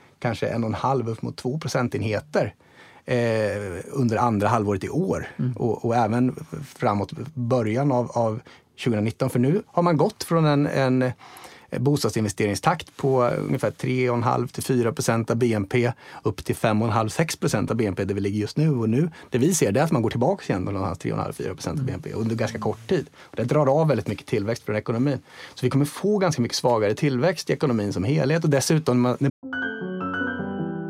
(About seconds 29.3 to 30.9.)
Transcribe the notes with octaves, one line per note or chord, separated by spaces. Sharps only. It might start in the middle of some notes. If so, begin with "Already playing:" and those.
C4
F#6
A3 G6
F#3
F#2 E6
F#6
B3
G6
G3
E3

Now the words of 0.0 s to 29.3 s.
kanske en och en halv upp mot två procentenheter eh, under andra halvåret i år mm. och, och, även framåt början av, av 2019. För nu har man gått från en, en bostadsinvesteringstakt på ungefär 3,5 till 4 procent av BNP upp till 5,5-6 procent av BNP där vi ligger just nu. Och nu, det vi ser det är att man går tillbaka igen till 3,5-4 procent av BNP under ganska kort tid. Och det drar av väldigt mycket tillväxt från ekonomin. Så vi kommer få ganska mycket svagare tillväxt i ekonomin som helhet och dessutom när